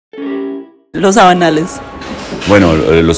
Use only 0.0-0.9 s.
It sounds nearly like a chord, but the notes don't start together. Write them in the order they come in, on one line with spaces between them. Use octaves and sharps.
A4 C#4 A#4 G4 E4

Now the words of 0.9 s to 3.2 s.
los sabanales? Bueno, Los